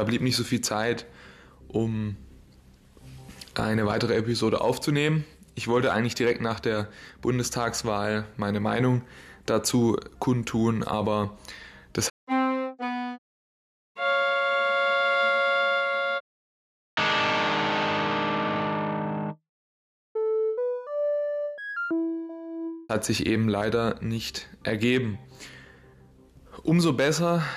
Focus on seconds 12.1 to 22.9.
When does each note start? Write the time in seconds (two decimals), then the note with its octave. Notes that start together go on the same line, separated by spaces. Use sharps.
12.29 C4
12.80 B3
13.99 C#5 F5
16.98 D#3 G#3 D4
20.15 A4
20.57 B4
20.87 D5
21.58 G#6
21.76 F6
21.91 E4
22.29 E4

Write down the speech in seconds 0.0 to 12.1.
blieb nicht so viel Zeit, um eine weitere Episode aufzunehmen. Ich wollte eigentlich direkt nach der Bundestagswahl meine Meinung dazu kundtun, aber das